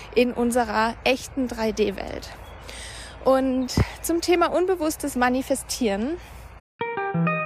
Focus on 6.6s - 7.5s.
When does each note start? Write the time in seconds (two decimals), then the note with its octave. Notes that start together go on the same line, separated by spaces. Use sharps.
6.81 A#4
6.97 G4
7.14 E3
7.27 D#5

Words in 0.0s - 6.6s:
in unserer echten 3D-Welt. Und zum Thema unbewusstes Manifestieren